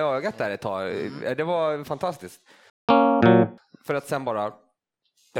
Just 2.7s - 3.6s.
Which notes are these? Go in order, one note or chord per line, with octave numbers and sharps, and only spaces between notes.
A#3 C#4
A#2 F#3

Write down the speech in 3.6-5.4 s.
För att sen bara...